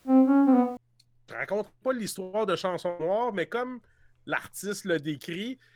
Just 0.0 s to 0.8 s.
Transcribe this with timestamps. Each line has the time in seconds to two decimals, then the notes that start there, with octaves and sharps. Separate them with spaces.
0.08 C4
0.28 C#4
0.47 C4
0.54 B3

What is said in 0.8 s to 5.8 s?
je raconte pas l'histoire de Chanson Noire, mais comme l'artiste le décrit,